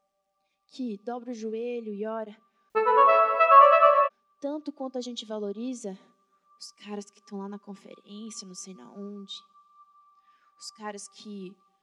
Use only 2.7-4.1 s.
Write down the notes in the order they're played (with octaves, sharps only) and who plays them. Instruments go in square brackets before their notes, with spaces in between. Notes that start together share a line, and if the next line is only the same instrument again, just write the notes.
[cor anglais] A4
B4
C#5
E5
E5
C#5
D5
E5
D5
C#5